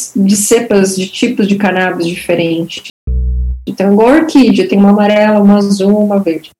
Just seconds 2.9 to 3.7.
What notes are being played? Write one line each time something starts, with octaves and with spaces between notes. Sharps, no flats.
B1